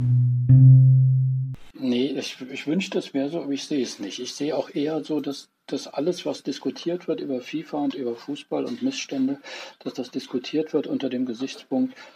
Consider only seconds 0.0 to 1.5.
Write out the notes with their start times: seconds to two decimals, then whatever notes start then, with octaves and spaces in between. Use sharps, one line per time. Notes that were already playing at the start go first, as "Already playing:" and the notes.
Already playing: B2
0.49 C3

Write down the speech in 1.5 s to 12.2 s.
Nee, ich, ich wünschte, es wäre so, aber ich sehe es nicht. Ich sehe auch eher so, dass, dass alles, was diskutiert wird über FIFA und über Fußball und Missstände, dass das diskutiert wird unter dem Gesichtspunkt,